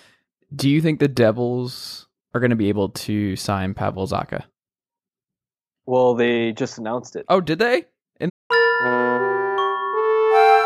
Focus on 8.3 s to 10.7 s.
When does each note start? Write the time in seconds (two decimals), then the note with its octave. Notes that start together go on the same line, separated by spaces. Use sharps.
8.51 A#4 B5 F6 A6
8.81 B2
9.19 G4
9.58 C#6
9.94 A4
10.31 F5 G5 E6